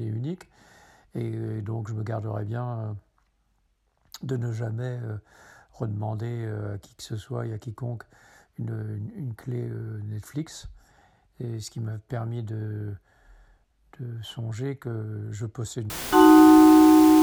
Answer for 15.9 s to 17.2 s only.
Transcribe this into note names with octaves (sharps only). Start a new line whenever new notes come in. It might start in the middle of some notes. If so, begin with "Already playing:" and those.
D#4 F#4 F#5 A5 C6